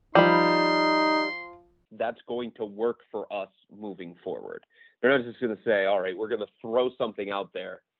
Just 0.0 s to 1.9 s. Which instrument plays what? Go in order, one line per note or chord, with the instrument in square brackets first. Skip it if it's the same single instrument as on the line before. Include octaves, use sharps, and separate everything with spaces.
[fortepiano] F3 [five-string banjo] G3 B5 [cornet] D#4 [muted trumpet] C6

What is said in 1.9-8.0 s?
That's going to work for us moving forward. They're not just going to say, all right, we're going to throw something out there